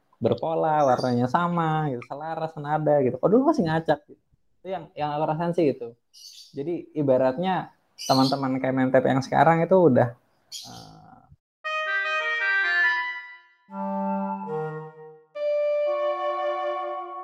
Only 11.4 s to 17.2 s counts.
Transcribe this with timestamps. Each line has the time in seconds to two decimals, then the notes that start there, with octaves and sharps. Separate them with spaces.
11.65 D#5
11.87 G4
12.05 D#5
12.20 A#4
12.40 G4
12.63 F4
12.83 B5
13.69 G3 A5
14.46 D#3 A#4
15.36 D5
15.86 F4 F#5 C#6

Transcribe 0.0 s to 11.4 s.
berpola, warnanya sama, gitu, selaras, senada gitu. Kok dulu masih ngacak gitu. Itu yang yang aku rasain sih itu. Jadi ibaratnya teman-teman KMNTP yang sekarang itu udah uh,